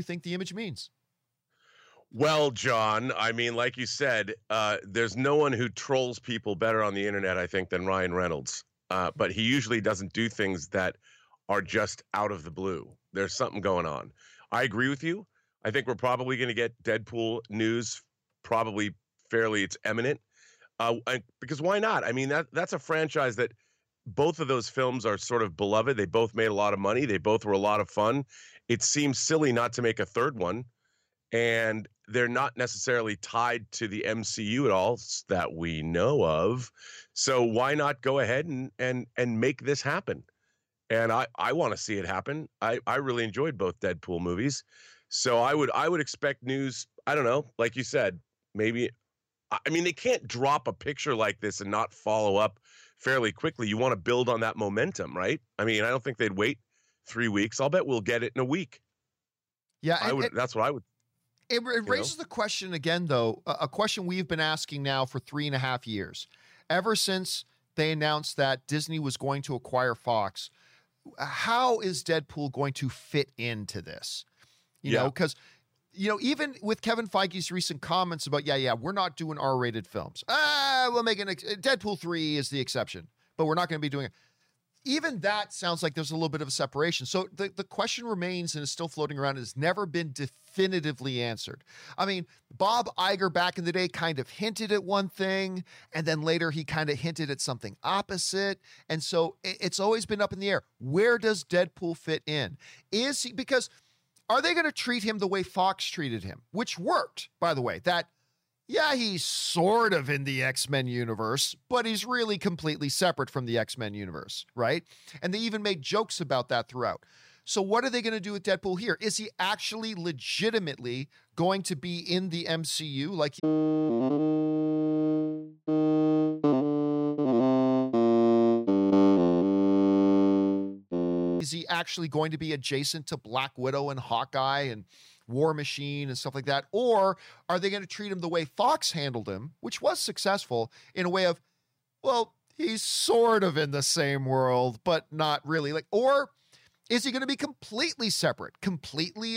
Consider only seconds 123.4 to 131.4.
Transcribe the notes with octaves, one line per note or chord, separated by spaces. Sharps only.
D#3
A#2
C3
D3
D#3
D#3
D3
C3
D3
D3
C3
A#2
C3
A#2
G2
G2
F2
G2
F2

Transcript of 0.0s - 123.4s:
think the image means? Well, John, I mean, like you said, uh, there's no one who trolls people better on the internet, I think, than Ryan Reynolds. Uh, but he usually doesn't do things that are just out of the blue. There's something going on. I agree with you. I think we're probably going to get Deadpool news, probably fairly, it's imminent. Uh, because why not? I mean, that that's a franchise that both of those films are sort of beloved. They both made a lot of money. They both were a lot of fun. It seems silly not to make a third one and they're not necessarily tied to the MCU at all that we know of. So why not go ahead and and and make this happen? And I I want to see it happen. I I really enjoyed both Deadpool movies. So I would I would expect news, I don't know, like you said, maybe I mean they can't drop a picture like this and not follow up fairly quickly. You want to build on that momentum, right? I mean, I don't think they'd wait 3 weeks. I'll bet we'll get it in a week. Yeah, I would. It, that's what I would it, it raises know? the question again, though, a question we've been asking now for three and a half years. Ever since they announced that Disney was going to acquire Fox, how is Deadpool going to fit into this? You yeah. know, because you know, even with Kevin Feige's recent comments about, yeah, yeah, we're not doing R-rated films. Ah, we'll make an ex- Deadpool three is the exception, but we're not going to be doing it even that sounds like there's a little bit of a separation. So the, the question remains and is still floating around and has never been definitively answered. I mean, Bob Iger back in the day kind of hinted at one thing, and then later he kind of hinted at something opposite. And so it, it's always been up in the air. Where does Deadpool fit in? Is he because are they going to treat him the way Fox treated him, which worked, by the way? That yeah, he's sort of in the X Men universe, but he's really completely separate from the X Men universe, right? And they even made jokes about that throughout. So, what are they going to do with Deadpool here? Is he actually legitimately going to be in the MCU? Like,